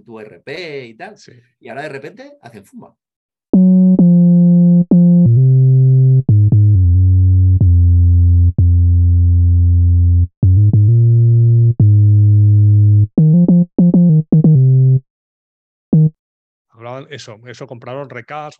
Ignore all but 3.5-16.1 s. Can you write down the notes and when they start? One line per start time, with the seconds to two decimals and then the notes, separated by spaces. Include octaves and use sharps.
3.53 F#3
3.99 F3
4.91 F3
5.26 A#2
5.37 C3
6.29 G#2
6.52 G#2
6.75 F#2
6.84 F2
6.95 F#2
7.61 F#2
7.67 F2
8.58 F2
10.43 F#2
10.57 G#2
10.73 G#2
10.88 A#2
11.80 G#2
13.18 D#3
13.34 F3
13.48 F3
13.79 F3
13.94 F3
14.09 D#3
14.32 D#3
14.44 D#3
14.55 C3
15.93 D#3